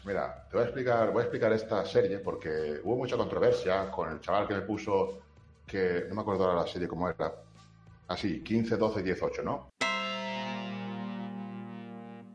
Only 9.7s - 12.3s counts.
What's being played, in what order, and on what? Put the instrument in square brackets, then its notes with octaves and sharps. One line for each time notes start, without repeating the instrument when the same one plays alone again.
[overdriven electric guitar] A#2 A#5 [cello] G3 [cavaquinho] C5 E5